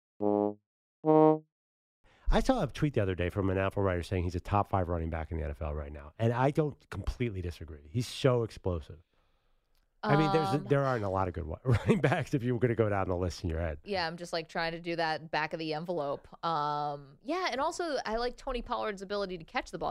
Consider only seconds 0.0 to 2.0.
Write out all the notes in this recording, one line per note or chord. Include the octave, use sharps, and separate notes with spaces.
G#2
D#3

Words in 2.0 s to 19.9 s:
I saw a tweet the other day from an Apple writer saying he's a top five running back in the NFL right now, and I don't completely disagree. He's so explosive. I mean, there's there aren't a lot of good running backs if you were going to go down the list in your head. Yeah, I'm just like trying to do that back of the envelope. Um, yeah, and also I like Tony Pollard's ability to catch the ball.